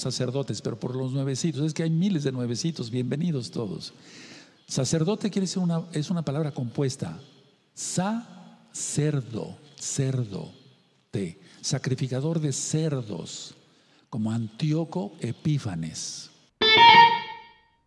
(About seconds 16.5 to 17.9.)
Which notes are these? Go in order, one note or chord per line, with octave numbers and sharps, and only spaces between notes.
A4
A#4
A4
A#4